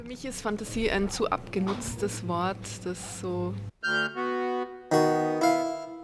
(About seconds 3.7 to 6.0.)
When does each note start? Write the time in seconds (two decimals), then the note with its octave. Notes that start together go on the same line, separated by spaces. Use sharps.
3.83 D2 F6 G6
4.16 B3 F#4
4.92 D#3 B3 F#4
5.41 E4 F5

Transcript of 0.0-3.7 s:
Für mich ist Fantasie ein zu abgenutztes Wort, das so